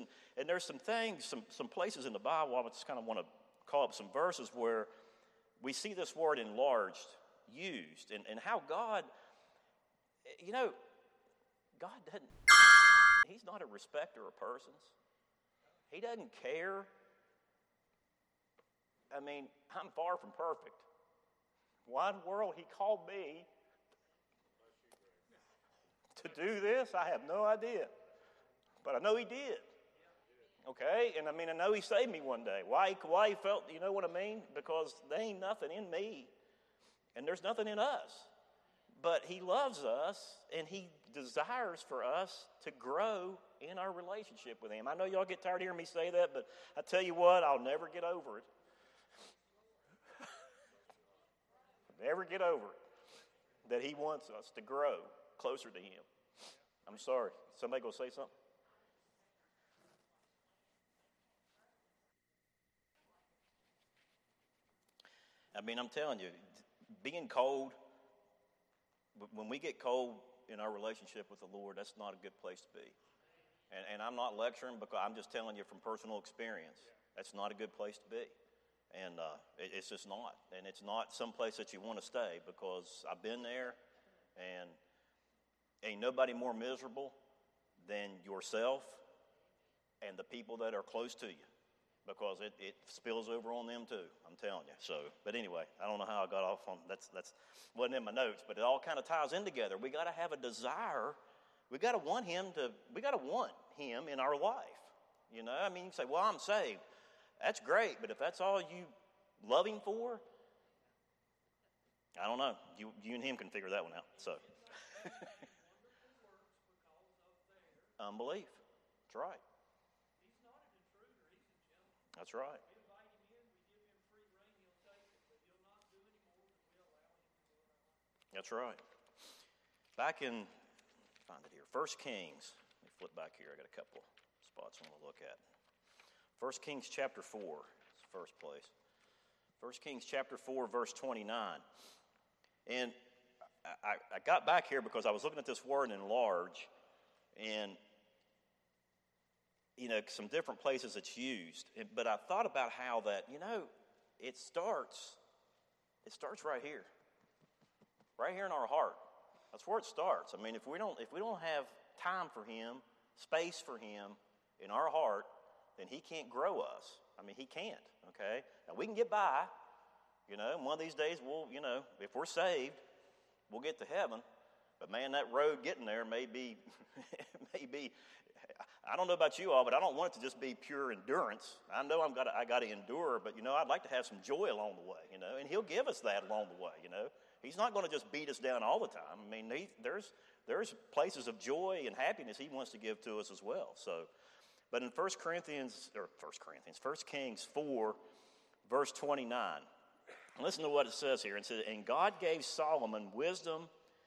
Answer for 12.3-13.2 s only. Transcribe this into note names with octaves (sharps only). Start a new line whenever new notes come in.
D6 D#6 F6 G6 G#6 C7